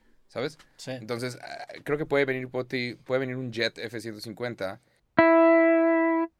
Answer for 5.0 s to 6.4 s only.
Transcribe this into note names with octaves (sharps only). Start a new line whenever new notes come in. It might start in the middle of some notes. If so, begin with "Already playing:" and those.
E4